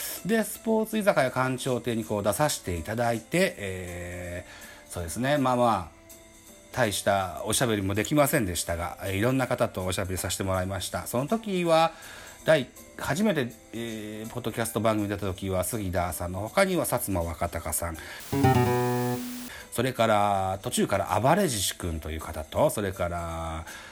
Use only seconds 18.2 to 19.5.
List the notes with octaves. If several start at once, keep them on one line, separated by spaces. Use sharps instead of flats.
C#3
C3
B2
B2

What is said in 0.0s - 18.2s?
で、スポーツ居酒屋館長亭にこう出させていただいて、えーそうですね、まあまあ、大したおしゃべりもできませんでしたが、えいろんな方とおしゃべりさせてもらいました。その時は、第、初めて、えーポッドキャスト番組出た時は、杉田さんの他には薩摩若隆さん、